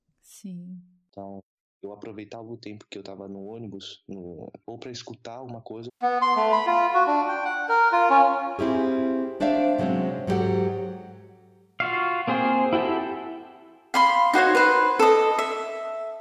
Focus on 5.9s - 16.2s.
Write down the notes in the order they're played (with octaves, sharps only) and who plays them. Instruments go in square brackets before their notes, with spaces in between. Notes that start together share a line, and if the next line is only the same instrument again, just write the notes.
[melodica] B3
C6
A3
B5
F4
F#4
D4
G5
F#5
A#4
F4
C#4
[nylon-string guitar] C4 E4 G4 G#4
A3 D4 C5 D5 E5 F5
C3 F#3 G#3 C4 C#4
G#2 F#3 D4 G4 A4 F#5
[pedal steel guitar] F4 F#4 F5
A#3 C4 G#4 C5 G5
E4 F#4 G4 A4 E5
[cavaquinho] F5 B5 C6
D#4 F#4 C5 C#5
B4 C5
A4 D#5
E5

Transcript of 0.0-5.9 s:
Sim. Então, eu aproveitava o tempo que eu estava no ônibus, no, ou para escutar alguma coisa